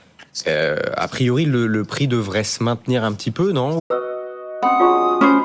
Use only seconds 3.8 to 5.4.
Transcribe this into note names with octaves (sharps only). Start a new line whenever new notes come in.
F#4 B4 D#5 E6
C4 C#4 F#5 B5 D#6
F#3 G#3 D4 F4 C#5 C#6
C#4 C5 B5